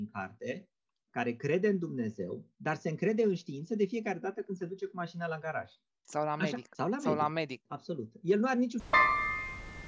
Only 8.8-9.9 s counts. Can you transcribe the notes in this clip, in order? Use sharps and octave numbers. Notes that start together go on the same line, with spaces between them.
C6 D6 D#6 A6 B6 C7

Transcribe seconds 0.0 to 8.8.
în carte, care crede în Dumnezeu, dar se încrede în știință de fiecare dată când se duce cu mașina la garaj. Sau la medic. Așa, sau, la, sau medic. la medic. Absolut. El nu are niciun